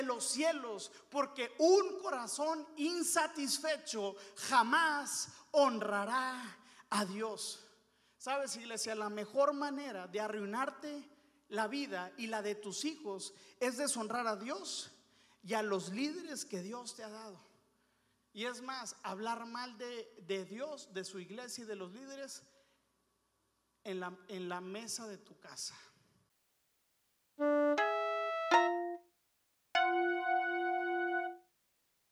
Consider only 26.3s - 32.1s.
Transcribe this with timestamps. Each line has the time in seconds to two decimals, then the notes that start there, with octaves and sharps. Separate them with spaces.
27.40 D4
27.78 G#4 E5
28.51 F4 A#5
29.75 F4 F#5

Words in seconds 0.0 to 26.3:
los cielos porque un corazón insatisfecho jamás honrará a Dios. Sabes, iglesia, la mejor manera de arruinarte la vida y la de tus hijos es deshonrar a Dios y a los líderes que Dios te ha dado. Y es más, hablar mal de, de Dios, de su iglesia y de los líderes en la, en la mesa de tu casa.